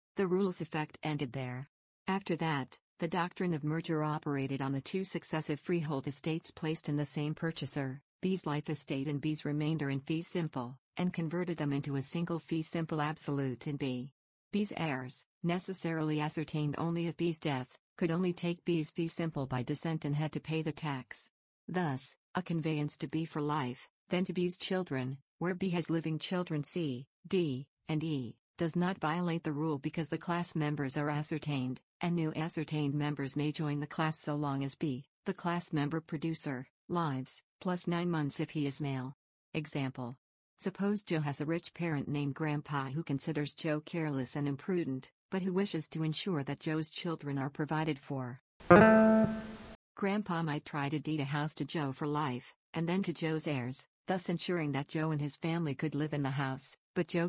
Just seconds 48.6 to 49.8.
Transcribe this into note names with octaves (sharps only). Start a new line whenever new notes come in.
F3
G#3
A3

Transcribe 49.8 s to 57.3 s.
Grandpa might try to deed a house to Joe for life, and then to Joe's heirs, thus ensuring that Joe and his family could live in the house, but Joe